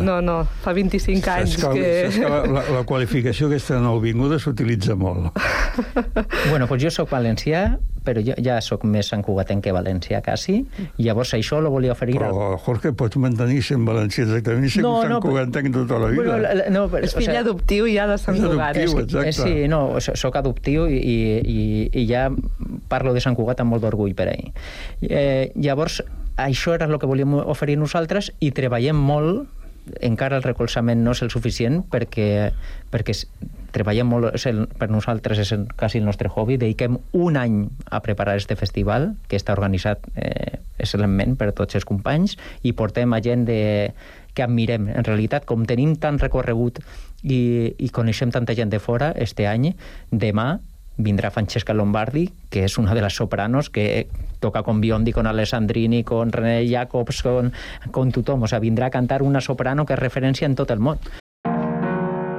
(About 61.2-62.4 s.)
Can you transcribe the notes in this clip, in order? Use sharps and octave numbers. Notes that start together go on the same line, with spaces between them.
D#2 F3
D#3
F3
F3 F#3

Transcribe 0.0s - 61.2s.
No, no, fa 25 anys saps que... que... Saps que la, la, la qualificació aquesta de nouvinguda s'utilitza molt. bueno, doncs jo sóc valencià, però jo ja sóc més santcugatenc que valencià, quasi, i llavors això lo volia oferir... Però, Jorge, pots mantenir sent valencià exactament i ser no, un santcugatenc no, tota la vida. Bueno, no, però, és fill o sigui, adoptiu ja de Sant Cugat. Adoptiu, exacte. Eh, sí, no, soc adoptiu i, i, i ja parlo de Sant Cugat amb molt d'orgull per ahir. Eh, llavors, això era el que volíem oferir nosaltres i treballem molt encara el recolzament no és el suficient perquè, perquè treballem molt, és el, per nosaltres és el, quasi el nostre hobby, dediquem un any a preparar este festival, que està organitzat eh, excel·lentment per tots els companys, i portem a gent de, que admirem. En realitat, com tenim tant recorregut i, i coneixem tanta gent de fora, este any, demà, vindrà Francesca Lombardi, que és una de les sopranos que toca con Biondi, con Alessandrini, con René Jacobs, con, con tothom. O sigui, vindrà a cantar una soprano que és referència en tot el món.